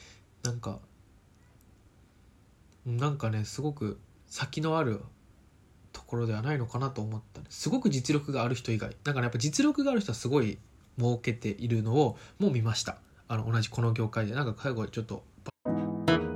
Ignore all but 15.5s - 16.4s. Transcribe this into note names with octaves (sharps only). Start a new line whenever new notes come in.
G#2 E3 B3 D#4
E2 D#3 E3 A#3 E4 G#4